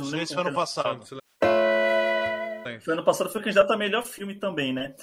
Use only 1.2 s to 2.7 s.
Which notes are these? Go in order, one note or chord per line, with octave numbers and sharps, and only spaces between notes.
A3 F4 B4 C#5 E5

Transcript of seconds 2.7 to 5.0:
Foi ano passado, foi candidato a melhor filme também, né?